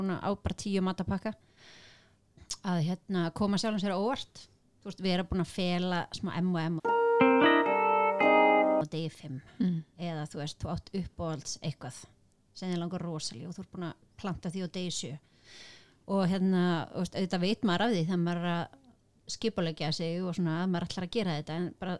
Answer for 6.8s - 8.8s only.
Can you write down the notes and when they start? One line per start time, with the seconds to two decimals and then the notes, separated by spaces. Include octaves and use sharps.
6.85 A#4 A#5
7.21 C4
7.41 D4 E4 D#5
7.66 G3 A4
8.20 C4 D#4 G#4 D#5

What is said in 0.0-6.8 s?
búin að á bara tíu matapakka að hérna koma sjálfum sér á óvart. Þú veist, við erum búin að fela smá M&M